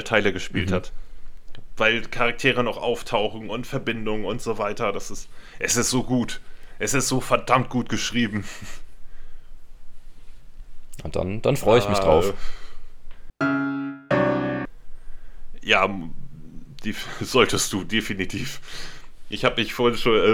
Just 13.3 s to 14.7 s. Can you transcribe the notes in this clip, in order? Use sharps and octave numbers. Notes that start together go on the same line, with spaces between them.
C#3 E5 F6
C2 F#3 D4 C#5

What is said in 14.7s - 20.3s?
Ja, die solltest du definitiv. Ich habe mich vorhin schon